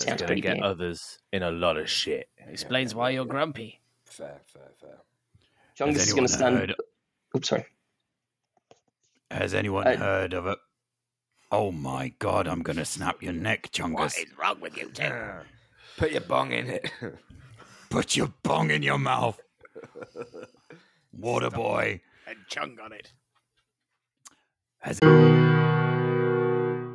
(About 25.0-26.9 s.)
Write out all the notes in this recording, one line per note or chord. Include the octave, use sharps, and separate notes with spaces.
B2 D#3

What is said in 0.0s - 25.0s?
sounds Gonna pretty get bad. others in a lot of shit. Explains why you're grumpy. fair, fair, fair. Chungus Has is anyone going to stand. heard- Oops, sorry. Has anyone Uh, heard of it? Oh my god, I'm going to snap your neck, What Chungus. is wrong with you, Tim? Put your bong in it. Put your bong in your mouth. Water boy. and chung on it. Has